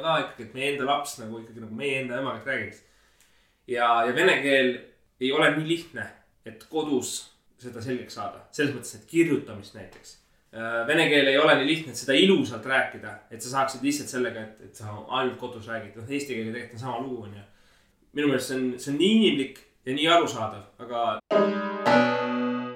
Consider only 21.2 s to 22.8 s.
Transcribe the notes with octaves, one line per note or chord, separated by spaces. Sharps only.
G3 G#3 D#4
B2 A3 C#4 D4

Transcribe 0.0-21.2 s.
ka ikkagi, et meie enda laps nagu ikkagi nagu meie enda emakeelt räägiks. ja, ja vene keel ei ole nii lihtne, et kodus seda selgeks saada, selles mõttes, et kirjutamist näiteks vene keel ei ole nii lihtne, et seda ilusalt rääkida, et sa saaksid lihtsalt sellega, et, et sa ainult kodus räägid, noh eesti keelega tegelikult on sama lugu, onju. minu meelest see on, see on nii inimlik ja nii arusaadav, aga